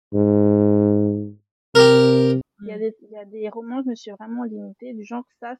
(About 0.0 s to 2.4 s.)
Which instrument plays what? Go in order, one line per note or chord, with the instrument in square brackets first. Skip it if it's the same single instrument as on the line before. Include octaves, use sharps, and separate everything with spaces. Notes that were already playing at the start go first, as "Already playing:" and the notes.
[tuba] G#2
[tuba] C3 [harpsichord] G4 A#4